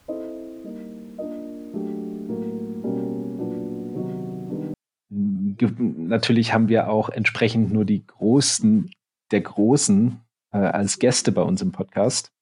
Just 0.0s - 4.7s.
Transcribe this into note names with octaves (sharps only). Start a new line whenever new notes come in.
C4 E4 A4 C5 D#5
G3 A#3 D#4
A#3 D4 F4 A#4 D#5
F#3 A3 D4 G4
A2 F#3 A#3
B2 G3 A#3 C#4
A#2 F#3 B3 D4 F#4
C3 D#3 F#3 B3 D#4
D#3 G3 B3 D4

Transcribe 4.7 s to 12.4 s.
Natürlich haben wir auch entsprechend nur die Großen der Großen äh, als Gäste bei uns im Podcast.